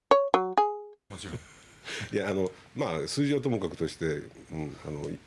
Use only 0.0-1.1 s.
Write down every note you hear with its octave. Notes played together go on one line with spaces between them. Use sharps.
C#5
F#3
G#4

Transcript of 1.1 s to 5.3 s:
もちろん。いやあのまあ数字はともかくとして、うん、あの